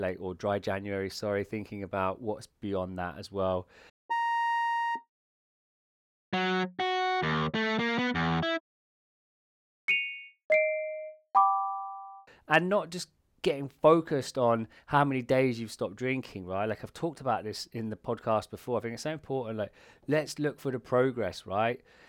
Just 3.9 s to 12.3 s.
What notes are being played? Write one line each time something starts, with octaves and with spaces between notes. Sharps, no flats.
A#5
F#3
F#4
D#2
A3
A#3
B3
E2
E4
C#7 D#7 F7
D#5 C7 D7
G5 B5 D6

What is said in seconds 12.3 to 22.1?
And not just getting focused on how many days you've stopped drinking, right? Like I've talked about this in the podcast before. I think it's so important. Like, let's look for the progress, right?